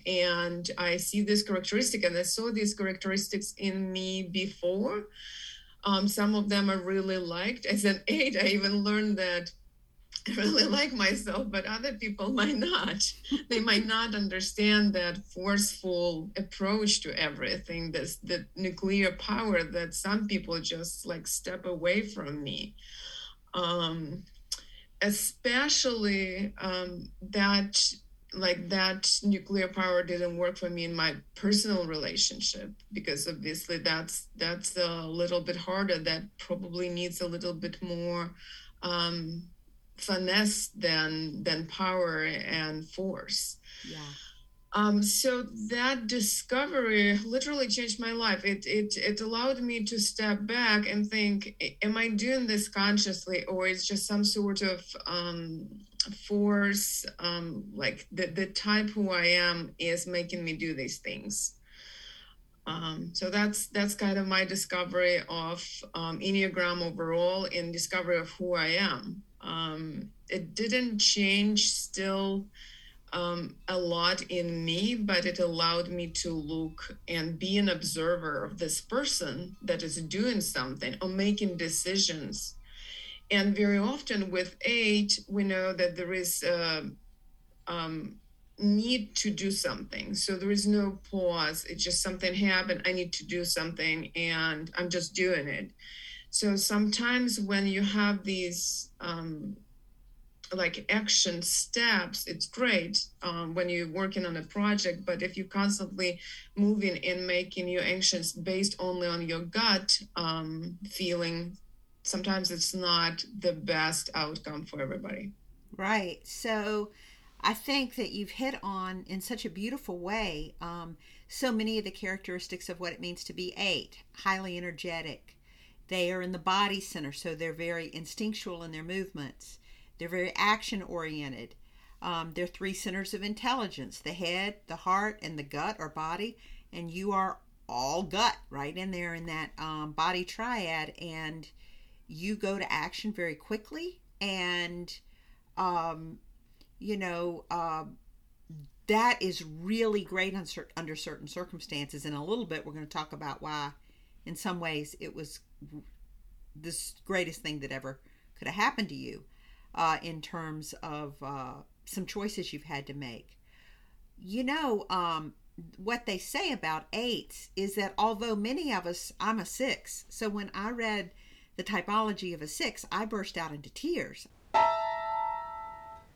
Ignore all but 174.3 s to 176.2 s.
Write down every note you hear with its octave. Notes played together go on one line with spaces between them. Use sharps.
E5 A5 A#5